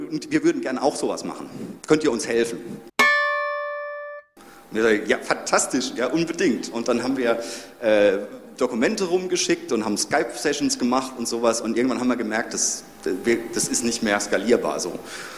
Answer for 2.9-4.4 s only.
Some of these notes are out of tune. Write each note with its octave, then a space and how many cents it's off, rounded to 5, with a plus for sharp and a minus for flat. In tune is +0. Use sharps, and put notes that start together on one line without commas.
D5 -5 C#6 -25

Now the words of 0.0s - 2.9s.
wir würden gerne auch sowas machen. Könnt ihr uns helfen?